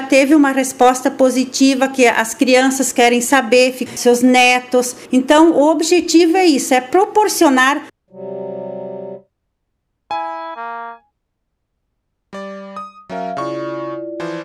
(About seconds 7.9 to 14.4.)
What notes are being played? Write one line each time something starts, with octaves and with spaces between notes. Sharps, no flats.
C3 F#3 G3
E4 G#5
A#3
G3 D5
D#6
F#3 C#4 A#4 E5 F5
C#3 E4 F4 D5 C#6
E3 F3 C5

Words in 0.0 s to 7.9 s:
teve uma resposta positiva que as crianças querem saber seus netos. Então, o objetivo é isso, é proporcionar